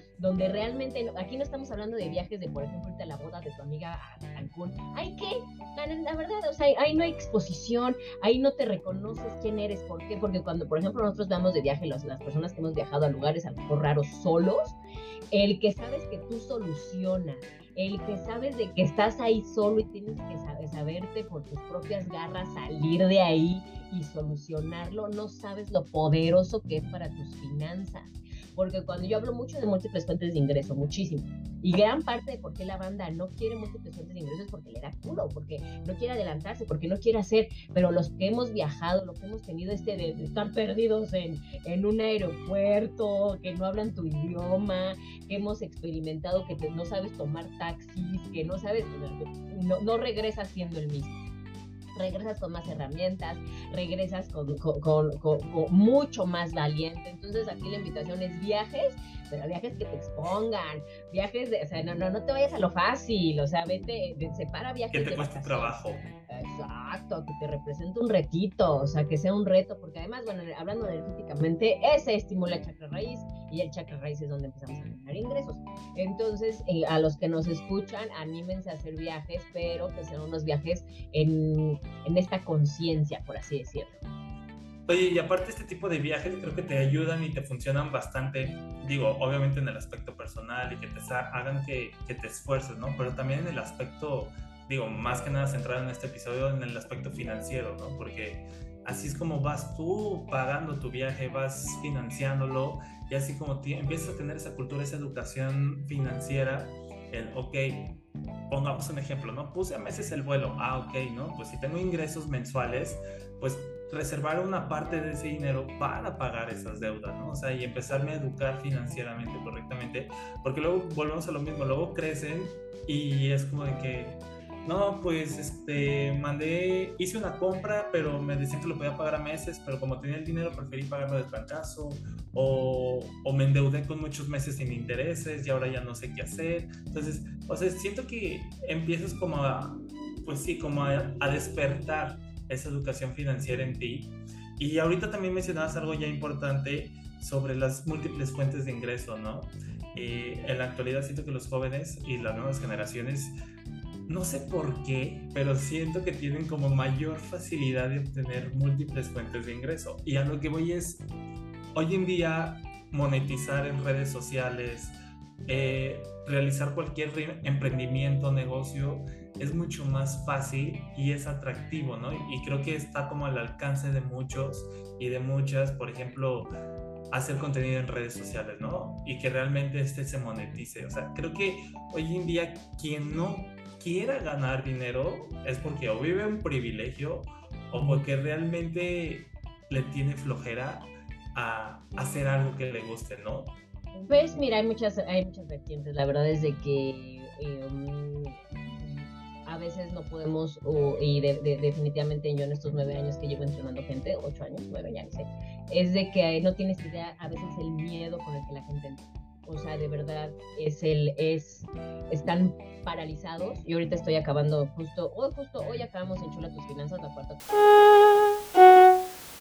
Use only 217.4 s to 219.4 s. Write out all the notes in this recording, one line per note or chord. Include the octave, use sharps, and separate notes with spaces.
G#4
F#4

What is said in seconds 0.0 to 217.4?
donde realmente, aquí no estamos hablando de viajes de, por ejemplo, irte a la boda de tu amiga a Cancún. Hay que, la, verdad, o sea, ahí no hay exposición, ahí no te reconoces quién eres, ¿por qué? Porque cuando, por ejemplo, nosotros damos de viaje, las personas que hemos viajado a lugares a lo raros solos, el que sabes que tú solucionas, el que sabes de que estás ahí solo y tienes que saber, saberte por tus propias garras salir de ahí y solucionarlo, no sabes lo poderoso que es para tus finanzas porque cuando yo hablo mucho de múltiples fuentes de ingreso, muchísimo, y gran parte de por qué la banda no quiere múltiples fuentes de ingreso es porque le da culo, porque no quiere adelantarse, porque no quiere hacer, pero los que hemos viajado, los que hemos tenido este de, estar perdidos en, en, un aeropuerto, que no hablan tu idioma, que hemos experimentado que no sabes tomar taxis, que no sabes, no, no regresas siendo el mismo regresas con más herramientas, regresas con, mucho más valiente. Entonces aquí la invitación es viajes, pero viajes que te expongan, viajes de, o sea, no, no, no te vayas a lo fácil, o sea, vete, separa viajes. Que te cueste trabajo. Exacto, que te represente un retito, o sea, que sea un reto, porque además, bueno, hablando energéticamente, ese estimula el chakra raíz y el chakra raíz es donde empezamos a generar ingresos. Entonces, eh, a los que nos escuchan, anímense a hacer viajes, pero que sean unos viajes en, en esta conciencia, por así decirlo. Oye, y aparte este tipo de viajes creo que te ayudan y te funcionan bastante, digo, obviamente en el aspecto personal y que te hagan que, te esfuerces, ¿no? Pero también en el aspecto digo, más que nada centrado en este episodio en el aspecto financiero, ¿no? Porque así es como vas tú pagando tu viaje, vas financiándolo y así como empiezas a tener esa cultura, esa educación financiera, el, ok, pongamos un ejemplo, ¿no? Puse a meses el vuelo, ah, ok, ¿no? Pues si tengo ingresos mensuales, pues reservar una parte de ese dinero para pagar esas deudas, ¿no? O sea, y empezarme a educar financieramente correctamente, porque luego volvemos a lo mismo, luego crecen y es como de que no, pues este, mandé, hice una compra, pero me decían que lo podía pagar a meses, pero como tenía el dinero preferí pagarlo de trancazo, o, o me endeudé con muchos meses sin intereses y ahora ya no sé qué hacer. Entonces, o sea, siento que empiezas como a, pues sí, como a, despertar esa educación financiera en ti. Y ahorita también mencionabas algo ya importante sobre las múltiples fuentes de ingreso, ¿no? Eh, en la actualidad siento que los jóvenes y las nuevas generaciones no sé por qué, pero siento que tienen como mayor facilidad de obtener múltiples fuentes de ingreso. Y a lo que voy es, hoy en día, monetizar en redes sociales, eh, realizar cualquier emprendimiento, negocio, es mucho más fácil y es atractivo, ¿no? Y creo que está como al alcance de muchos y de muchas, por ejemplo, hacer contenido en redes sociales, ¿no? Y que realmente este se monetice. O sea, creo que hoy en día quien no quiera ganar dinero es porque o vive un privilegio o porque realmente le tiene flojera a hacer algo que le guste, ¿no? Pues mira, hay muchas, hay muchas vertientes. La verdad es de que em, a veces no podemos, y definitivamente yo en estos nueve años que llevo entrenando gente, ocho años, nueve ya no sé, es de que no tienes idea a veces el miedo con el que la gente o sea, de verdad es el, es, están paralizados. Y ahorita estoy acabando justo, hoy justo hoy acabamos en Chula tus finanzas la cuarta